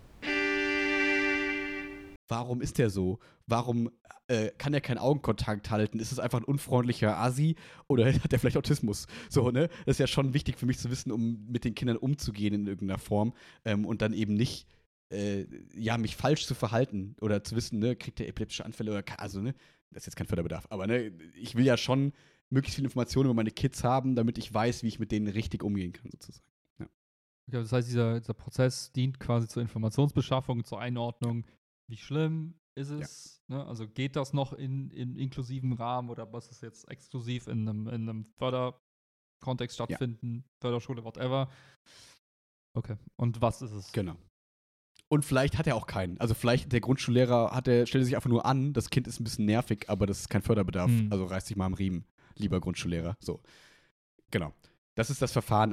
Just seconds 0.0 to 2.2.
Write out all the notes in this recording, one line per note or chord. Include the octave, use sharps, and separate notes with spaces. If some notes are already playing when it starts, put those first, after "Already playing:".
D4 G4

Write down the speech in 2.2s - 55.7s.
warum ist der so? Warum äh, kann er keinen Augenkontakt halten? Ist es einfach ein unfreundlicher Asi oder hat er vielleicht Autismus? So, ne? Das ist ja schon wichtig für mich zu wissen, um mit den Kindern umzugehen in irgendeiner Form ähm, und dann eben nicht äh, ja, mich falsch zu verhalten oder zu wissen, ne, kriegt er epileptische Anfälle oder also, ne, das ist jetzt kein Förderbedarf, aber ne, ich will ja schon möglichst viele Informationen über meine Kids haben, damit ich weiß, wie ich mit denen richtig umgehen kann, sozusagen. Ja. Okay, das heißt, dieser, dieser Prozess dient quasi zur Informationsbeschaffung, zur Einordnung, wie schlimm ist es, ja. ne? also geht das noch in, in inklusiven Rahmen oder was ist jetzt exklusiv in einem, in einem Förderkontext stattfinden, ja. Förderschule, whatever. Okay, und was ist es? Genau. Und vielleicht hat er auch keinen. Also vielleicht der Grundschullehrer hat er, stellt sich einfach nur an, das Kind ist ein bisschen nervig, aber das ist kein Förderbedarf. Mhm. Also reiß dich mal am Riemen, lieber Grundschullehrer. So. Genau. Das ist das Verfahren.